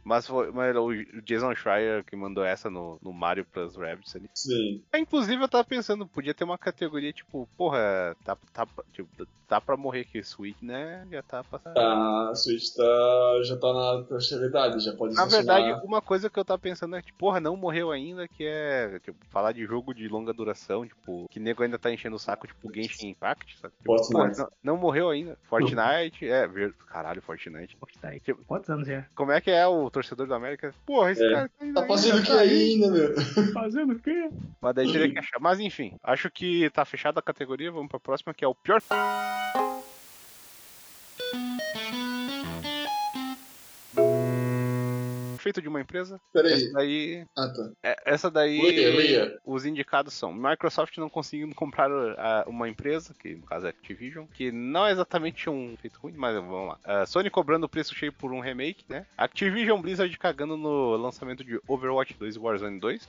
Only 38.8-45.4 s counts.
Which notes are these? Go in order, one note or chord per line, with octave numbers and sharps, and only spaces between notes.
G#3 D#5 F#5 B5 F6
C4 G#4
B4
B3
D#5
A3
B3
C#4
E2
D4
G#5
C4
B2 F4 G#4 E5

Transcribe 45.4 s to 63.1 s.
feito de uma empresa. Peraí. Daí. Ah, tá. é- Essa daí. Leia, leia. Os indicados são Microsoft não conseguindo comprar a- uma empresa, que no caso é Activision, que não é exatamente um feito ruim, mas vamos lá. A Sony cobrando o preço cheio por um remake, né? Activision Blizzard cagando no lançamento de Overwatch 2 e Warzone 2.